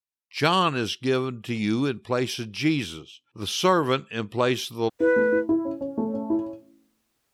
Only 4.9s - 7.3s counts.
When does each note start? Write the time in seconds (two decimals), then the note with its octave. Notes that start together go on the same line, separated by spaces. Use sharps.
5.00 E4 B4
5.16 A3
5.32 E4
5.49 E4
5.65 C#4
5.81 C#4
5.98 A3
6.14 C#4
6.30 E4